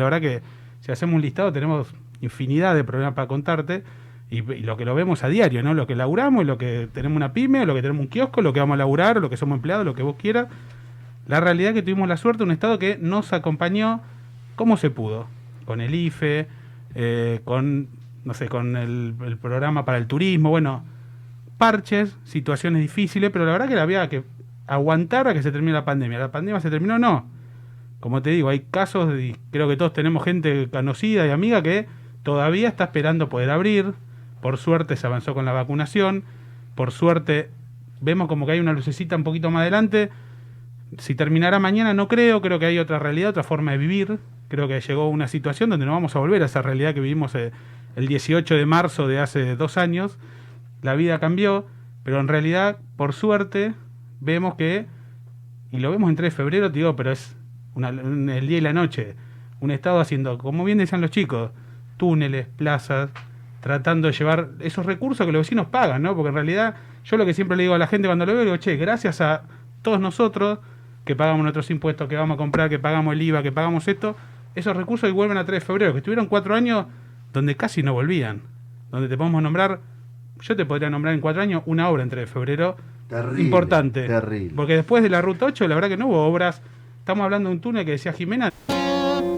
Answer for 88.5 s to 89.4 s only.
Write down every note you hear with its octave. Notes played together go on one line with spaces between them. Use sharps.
F#2 F3 C#4 F4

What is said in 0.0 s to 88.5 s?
la verdad que si hacemos un listado tenemos infinidad de problemas para contarte, y, lo que lo vemos a diario, ¿no? Lo que laburamos, lo que tenemos una pyme, lo que tenemos un kiosco, lo que vamos a laburar, lo que somos empleados, lo que vos quieras. La realidad que tuvimos la suerte, un Estado que nos acompañó como se pudo, con el IFE, eh, con, no sé, con el, el programa para el turismo, bueno, parches, situaciones difíciles, pero la verdad que había que aguantar a que se termine la pandemia. ¿La pandemia se terminó? No. Como te digo, hay casos, y creo que todos tenemos gente conocida y amiga que todavía está esperando poder abrir. Por suerte se avanzó con la vacunación. Por suerte vemos como que hay una lucecita un poquito más adelante. Si terminará mañana no creo, creo que hay otra realidad, otra forma de vivir. Creo que llegó una situación donde no vamos a volver a esa realidad que vivimos eh, el 18 de marzo de hace dos años. La vida cambió, pero en realidad, por suerte, vemos que, y lo vemos en 3 de febrero, te digo, pero es una- un- el día y la noche, un Estado haciendo, como bien decían los chicos, túneles, plazas, tratando de llevar esos recursos que los vecinos pagan, ¿no? Porque en realidad, yo lo que siempre le digo a la gente cuando lo veo, digo, che, gracias a todos nosotros que pagamos nuestros impuestos, que vamos a comprar, que pagamos el IVA, que pagamos esto, esos recursos que vuelven a 3 de febrero, que estuvieron cuatro años donde casi no volvían, donde te podemos nombrar, yo te podría nombrar en cuatro años una obra en 3 de febrero Terrible, importante. terrible. Porque después de la ruta 8, la verdad que no hubo obras. Estamos hablando de un túnel que decía Jimena